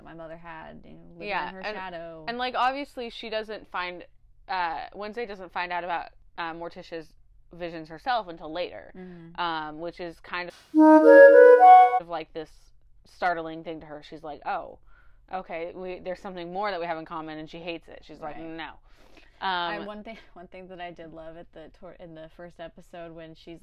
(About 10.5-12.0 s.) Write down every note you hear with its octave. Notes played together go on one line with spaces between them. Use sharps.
D#4
A#4 C#5
B4
F#5 C#6